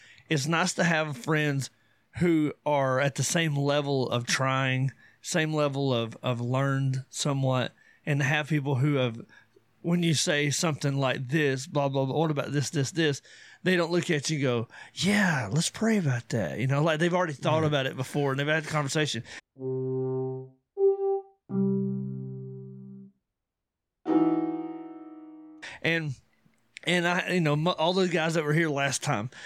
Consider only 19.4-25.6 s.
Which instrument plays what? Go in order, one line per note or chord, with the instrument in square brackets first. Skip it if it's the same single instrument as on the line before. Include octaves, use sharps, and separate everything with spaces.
[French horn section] C3
G4
[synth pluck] C3 G3
[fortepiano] E3 D#4 E4 F#4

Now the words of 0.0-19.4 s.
it's nice to have friends who are at the same level of trying, same level of, of learned somewhat, and have people who have, when you say something like this, blah, blah, blah, what about this, this, this, they don't look at you and go, yeah, let's pray about that. You know, like they've already thought about it before and they've had a conversation.